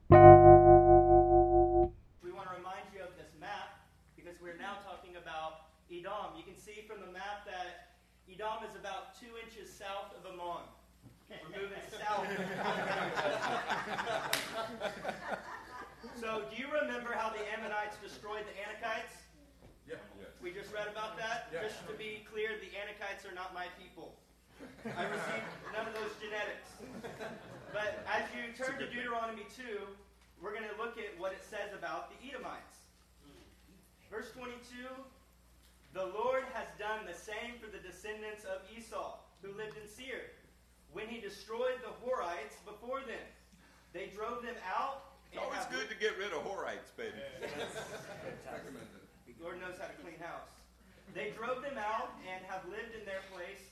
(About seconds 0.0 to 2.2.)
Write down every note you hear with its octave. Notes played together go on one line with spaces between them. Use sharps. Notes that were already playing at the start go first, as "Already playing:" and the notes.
G1 F4 D#5 F#5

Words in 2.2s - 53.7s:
We want to remind you of this map because we're now talking about Edom. You can see from the map that Edom is about two inches south of Ammon. We're moving south. so, do you remember how the Ammonites destroyed the Anakites? Yeah. We just read about that. Yeah. Just to be clear, the Anakites are not my people. I received none of those genetics. But as you turn to Deuteronomy 2, we're going to look at what it says about the Edomites. Mm-hmm. Verse 22 The Lord has done the same for the descendants of Esau, who lived in Seir, when he destroyed the Horites before them. They drove them out. It's always have good to get rid of Horites, baby. Recommended. Lord knows how to clean house. They drove them out and have lived in their place